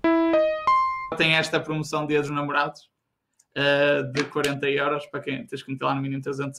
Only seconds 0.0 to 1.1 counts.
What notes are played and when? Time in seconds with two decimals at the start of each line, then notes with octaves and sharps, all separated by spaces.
0.04 E4
0.33 D#5
0.67 C6